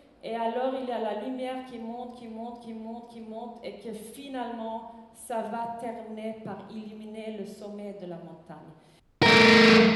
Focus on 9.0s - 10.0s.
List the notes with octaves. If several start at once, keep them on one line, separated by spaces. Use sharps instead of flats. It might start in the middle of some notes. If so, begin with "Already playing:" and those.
A3 A#4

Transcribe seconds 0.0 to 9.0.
et alors il y a la lumière qui monte, qui monte, qui monte, qui monte et que finalement ça va terminer par illuminer le sommet de la montagne.